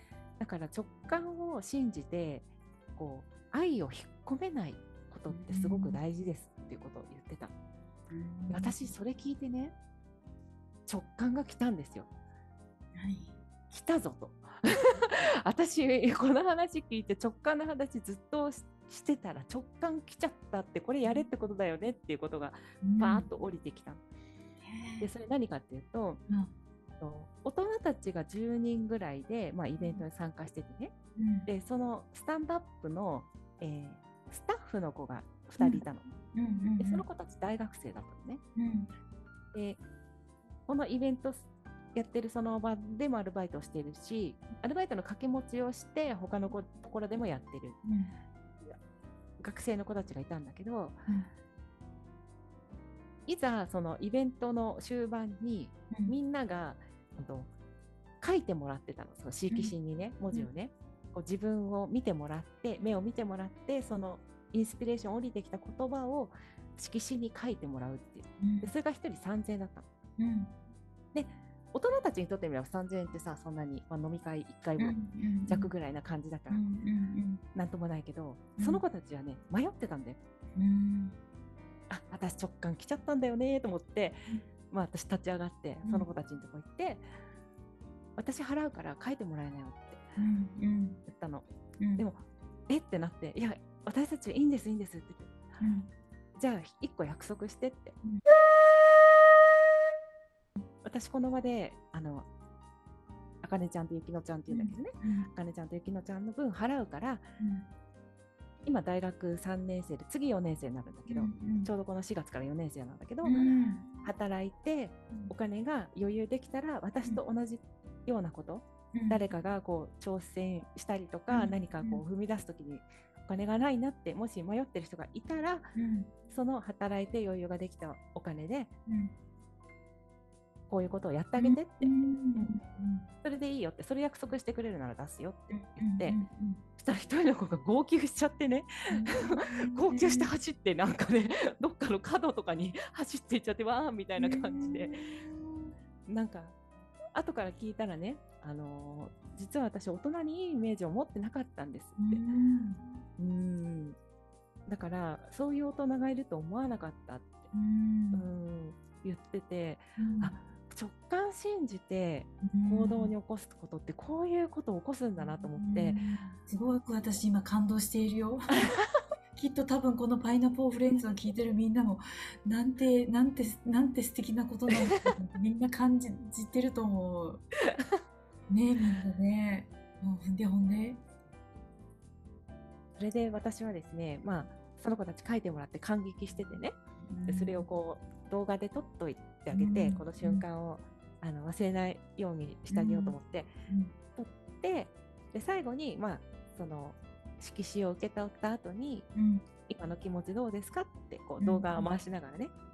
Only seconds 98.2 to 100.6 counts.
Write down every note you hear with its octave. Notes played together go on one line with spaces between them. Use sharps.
D5
D#5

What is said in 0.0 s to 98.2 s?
だから直感を信じてこう愛を引っ込めないことってすごく大事ですっていうことを言ってた、うん、私それ聞いてね直感が来たんですよ、はい、来たぞと。私この話聞いて直感の話ずっとしてたら直感来ちゃったってこれやれってことだよねっていうことがパーッと降りてきた、うん、でそれ何かっていうと、うん、大人たちが10人ぐらいで、まあ、イベントに参加しててね、うん、でそのスタンドアップの、えー、スタッフの子が2人いたの、でその子たち大学生だったのね、でこのイベントやってるその場でもアルバイトをしてるしアルバイトの掛け持ちをして他のところでもやってる、うん、学生の子たちがいたんだけど、うん、いざそのイベントの終盤にみんなが、うん、と書いてもらってたの。その色紙にね、文字をね、こう自分を見てもらって目を見てもらってそのインスピレーション降りてきた言葉を色紙に書いてもらうってい う、でそれが1人3000円だったの。で 大人たちにとってみれば3000円ってさそんなに、まあ、飲み会1回も 弱ぐらいな感じだから、なんともないけど、その子たちはね迷ってたんだよ。あ私直感来ちゃったんだよねと思って、まあ、私立ち上がってその子たちのとこ行って、私払うから書いてもらえないよって言ったの。でもえ？ってなって「いや私たちいいんですいいんです」って言って。じゃあ 1個約束してって、